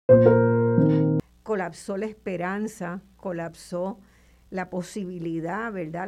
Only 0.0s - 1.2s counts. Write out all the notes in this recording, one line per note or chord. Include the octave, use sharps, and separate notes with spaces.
A#2 A#3 C5
A#4
D#3 C4